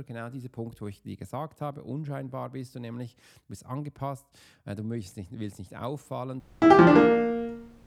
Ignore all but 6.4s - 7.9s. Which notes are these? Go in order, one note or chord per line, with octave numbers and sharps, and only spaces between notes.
E4
G4
F3
D4
A#3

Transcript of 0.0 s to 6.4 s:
Genau dieser Punkt, wo ich dir gesagt habe. Unscheinbar bist du nämlich. Du bist angepasst. Äh, du willst nicht, willst nicht auffallen.